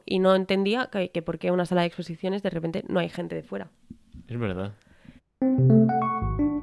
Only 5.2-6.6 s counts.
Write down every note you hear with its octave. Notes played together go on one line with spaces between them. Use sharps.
C4
C3
A3
F#5
C#6
G#1
D4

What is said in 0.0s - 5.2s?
Y no entendía que, que por qué una sala de exposiciones de repente no hay gente de fuera. Es verdad.